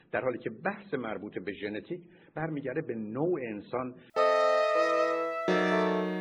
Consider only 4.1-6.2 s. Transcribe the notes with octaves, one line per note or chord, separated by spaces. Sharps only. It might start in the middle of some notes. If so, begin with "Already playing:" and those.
C4 A4 D#5 E5
E3
F2 F#3 D#4 A#4 D5
A3